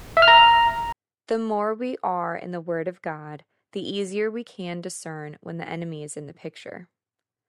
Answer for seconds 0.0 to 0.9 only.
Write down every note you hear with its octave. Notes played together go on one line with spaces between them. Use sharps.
E5
F6
A#5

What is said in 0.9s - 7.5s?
The more we are in the Word of God, the easier we can discern when the enemy is in the picture.